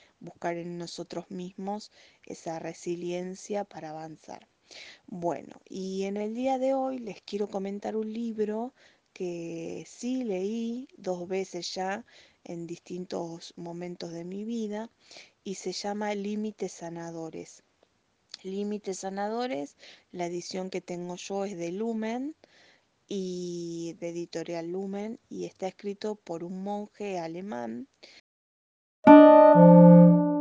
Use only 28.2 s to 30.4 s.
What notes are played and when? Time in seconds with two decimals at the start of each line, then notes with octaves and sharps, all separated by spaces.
29.07 D4 D#5
29.55 F3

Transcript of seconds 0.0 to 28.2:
buscar en nosotros mismos esa resiliencia para avanzar. Bueno, y en el día de hoy les quiero comentar un libro que sí leí dos veces ya en distintos momentos de mi vida y se llama Límites Sanadores. Límites Sanadores, la edición que tengo yo es de Lumen y de editorial Lumen y está escrito por un monje alemán